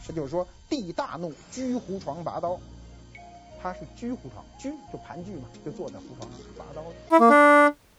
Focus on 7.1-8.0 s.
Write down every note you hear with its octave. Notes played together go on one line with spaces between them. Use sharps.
E4
A#3
D4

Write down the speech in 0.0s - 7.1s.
他就是说：“帝大怒，居胡床拔刀。”他是居胡床，居就盘踞嘛，就坐在胡床上拔刀。